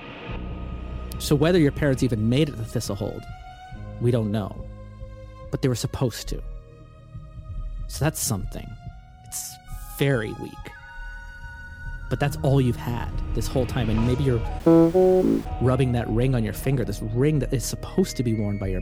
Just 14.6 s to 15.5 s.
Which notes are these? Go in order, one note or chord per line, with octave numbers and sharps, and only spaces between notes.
E3
F#3
A1